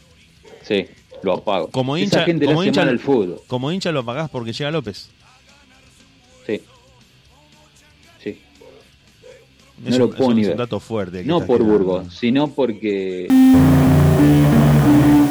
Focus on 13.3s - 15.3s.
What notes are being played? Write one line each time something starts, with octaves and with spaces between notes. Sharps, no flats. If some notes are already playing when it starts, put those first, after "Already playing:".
Already playing: C4
F2 D3
F2 D3
D2 D3 D4
D2 D3 A#3
D2 C3 D4
D4